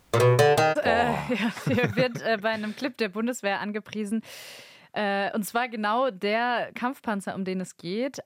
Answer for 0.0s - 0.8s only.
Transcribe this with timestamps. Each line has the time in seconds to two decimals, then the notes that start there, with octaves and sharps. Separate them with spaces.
0.14 A#2
0.20 B2
0.39 D3
0.57 D#3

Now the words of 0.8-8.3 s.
Äh, ja, hier wird äh, bei einem Clip der Bundeswehr angepriesen. Äh, und zwar genau der Kampfpanzer, um den es geht.